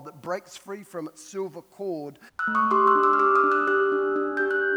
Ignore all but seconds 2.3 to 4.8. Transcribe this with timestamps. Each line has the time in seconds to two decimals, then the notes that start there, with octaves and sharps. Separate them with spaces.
2.39 E6 F#6
2.47 A3
2.55 C#6 D#6
2.71 G4 C6 D6
2.87 E6 F#6
2.95 D4
3.03 D6 E6
3.13 F6
3.20 G4 D6 E6
3.36 D#6 F6
3.44 D4
3.51 E6 F#6
3.67 G4 E6 F#6
3.92 D4
4.16 D4
4.37 G4 G6
4.51 F#6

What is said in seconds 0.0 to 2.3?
that breaks free from its silver cord